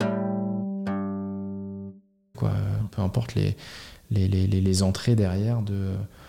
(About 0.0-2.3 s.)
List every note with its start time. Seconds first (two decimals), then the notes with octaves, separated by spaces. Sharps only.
0.01 A2 G3
0.87 G2